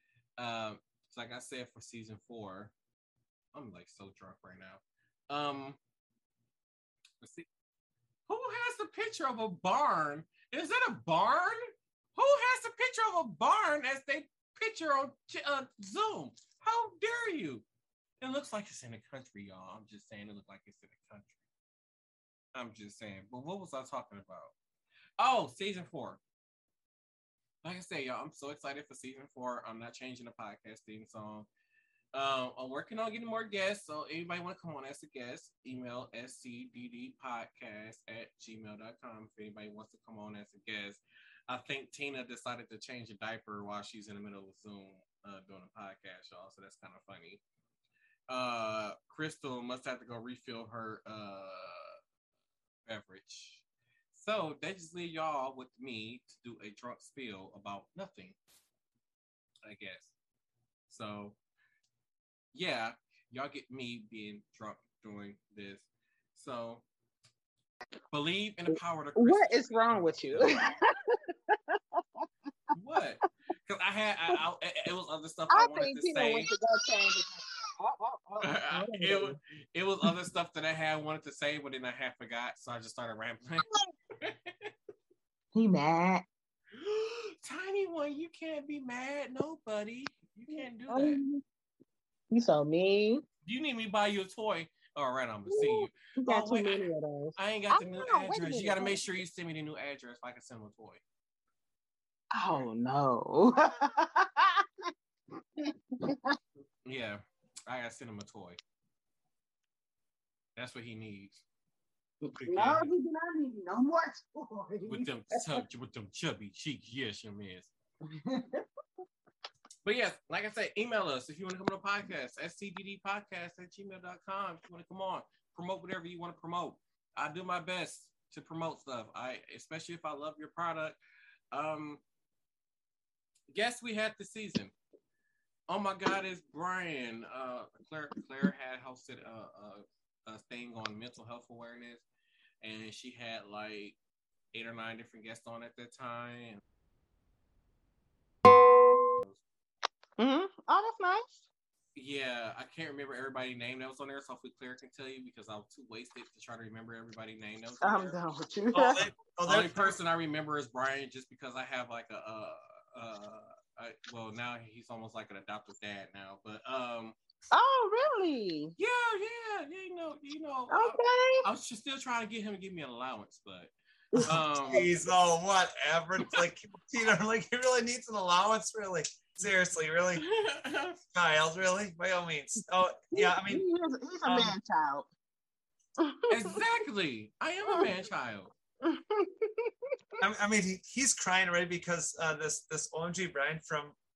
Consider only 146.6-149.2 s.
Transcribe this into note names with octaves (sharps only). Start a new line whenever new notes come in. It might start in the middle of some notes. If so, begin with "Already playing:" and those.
B3 C6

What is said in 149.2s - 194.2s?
Was hmm Oh, that's nice. yeah, I can't remember everybody's name that was on there. So hopefully Claire can tell you because I was too wasted to try to remember everybody's name that was I'm there. done with you. Oh, they, oh, The only person I remember is Brian, just because I have like a, uh, uh, I, well now he's almost like an adoptive dad now, but um, oh, really? yeah, yeah, yeah, you know, you know, Okay. I was just still trying to get him to give me an allowance, but um, Jeez, oh, whatever. Like, Tina, like, he really needs an allowance, really. Seriously, really, child, really, by all means. Oh, yeah, I mean, he's, he's a um, man child. exactly, I am a man child. I, I mean, he, he's crying already because uh, this this OMG Brian from